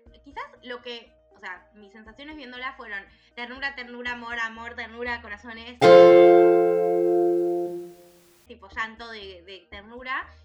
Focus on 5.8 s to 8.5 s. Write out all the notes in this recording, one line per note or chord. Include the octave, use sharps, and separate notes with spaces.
F3 F4 A4 F5 G5